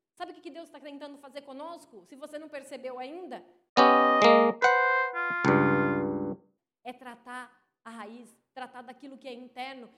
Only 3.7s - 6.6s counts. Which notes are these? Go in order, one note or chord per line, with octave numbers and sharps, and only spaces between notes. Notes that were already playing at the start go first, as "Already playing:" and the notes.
B3 C#4 G4 D#5
G#3 A#3
B4 C5 F#5
F4
C#2 G2